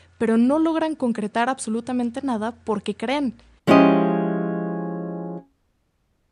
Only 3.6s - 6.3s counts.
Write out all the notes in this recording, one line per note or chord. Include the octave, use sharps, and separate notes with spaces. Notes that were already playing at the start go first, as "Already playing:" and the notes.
F3 G#3 C#4 E4 G4 D#5